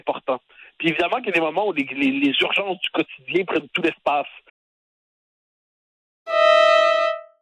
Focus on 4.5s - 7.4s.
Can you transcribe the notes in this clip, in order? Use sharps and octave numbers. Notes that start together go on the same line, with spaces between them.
D#5 E5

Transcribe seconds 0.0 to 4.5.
important. Puis évidemment qu'il y a des moments où les, urgences du quotidien prennent tout l'espace.